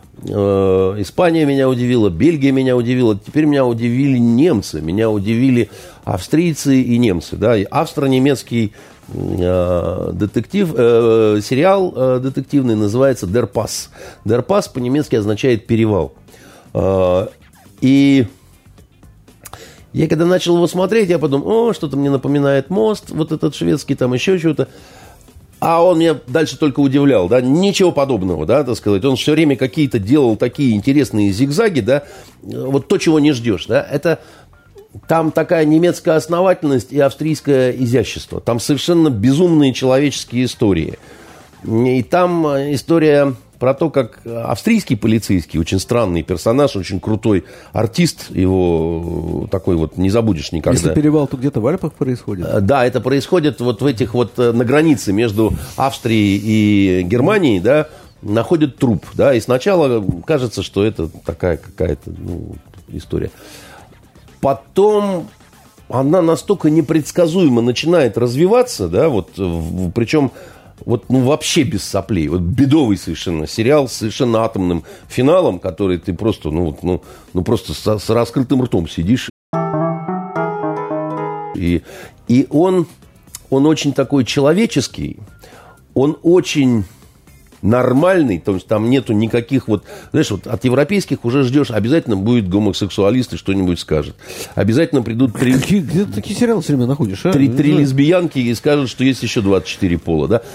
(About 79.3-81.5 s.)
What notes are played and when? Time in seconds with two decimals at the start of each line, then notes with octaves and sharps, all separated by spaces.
79.53 E3 G4 A4
79.73 D#3
79.81 E3
80.08 F#3
80.36 E3 G#4 A#4
80.63 D#3
80.76 A4 B4
80.91 D#3
81.10 B4
81.17 G#4 A#4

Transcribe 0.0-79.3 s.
Испания меня удивила, Бельгия меня удивила, теперь меня удивили немцы, меня удивили австрийцы и немцы. Да? Австро-немецкий э, детектив, э, сериал э, детективный называется «Дерпас». «Дерпас» по-немецки означает «перевал». Э, и я когда начал его смотреть, я подумал, о, что-то мне напоминает мост, вот этот шведский, там еще что-то. А он меня дальше только удивлял, да, ничего подобного, да, так сказать. Он все время какие-то делал такие интересные зигзаги, да, вот то, чего не ждешь, да, это там такая немецкая основательность и австрийское изящество. Там совершенно безумные человеческие истории. И там история про то, как австрийский полицейский, очень странный персонаж, очень крутой артист, его такой вот не забудешь никогда. Если перевал, то где-то в Альпах происходит? Э, да, это происходит вот в этих вот, э, на границе между Австрией и Германией, да, находят труп, да, и сначала кажется, что это такая какая-то ну, история. Потом она настолько непредсказуемо начинает развиваться, да, вот, причем вот ну вообще без соплей. Вот бедовый совершенно сериал с совершенно атомным финалом, который ты просто, ну, ну, ну просто с, с раскрытым ртом сидишь.